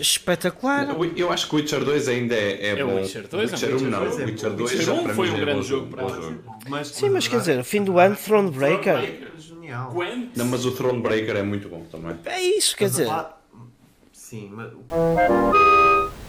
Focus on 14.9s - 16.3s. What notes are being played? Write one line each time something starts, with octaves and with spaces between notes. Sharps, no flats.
E3
D#4 C5 F5
G2 A#2 G3 A#3 C#4 F4
E2 G4 D#6